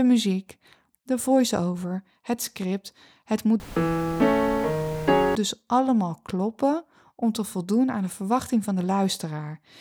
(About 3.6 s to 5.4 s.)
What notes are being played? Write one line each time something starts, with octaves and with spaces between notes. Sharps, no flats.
E3
A3 C#4
D#3
F#3 C#4 G#4 C#5